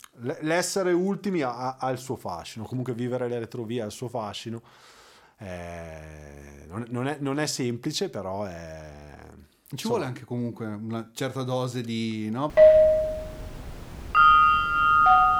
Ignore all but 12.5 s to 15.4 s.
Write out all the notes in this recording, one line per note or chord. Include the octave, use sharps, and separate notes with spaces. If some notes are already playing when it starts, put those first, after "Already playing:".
D#5
D#6 F6
F#5